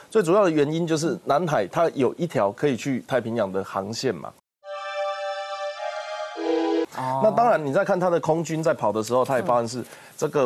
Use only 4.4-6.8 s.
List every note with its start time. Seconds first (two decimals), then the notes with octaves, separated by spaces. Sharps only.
4.61 D5 G5 D6 E6 A6
5.73 D#5 F5 G#5 D6 G6
6.33 E4 G#4 A#4 B4 G5 G#5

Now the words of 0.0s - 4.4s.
最主要的原因就是南海它有一条可以去太平洋的航线嘛。